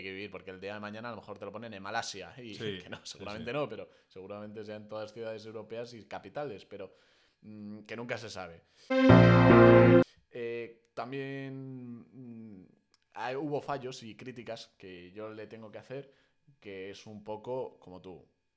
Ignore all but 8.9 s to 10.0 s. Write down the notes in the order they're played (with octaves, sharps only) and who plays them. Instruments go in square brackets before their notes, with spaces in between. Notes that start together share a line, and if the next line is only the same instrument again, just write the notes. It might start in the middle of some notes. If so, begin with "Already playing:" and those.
Already playing: [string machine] C4 C5
[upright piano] A#1
[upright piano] A#2 [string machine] F3 F4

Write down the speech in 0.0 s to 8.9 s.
que vivir, porque el día de mañana a lo mejor te lo ponen en Malasia. Y Sí, que no, seguramente sí. no, pero seguramente sean todas ciudades europeas y capitales, pero mm, que nunca se sabe.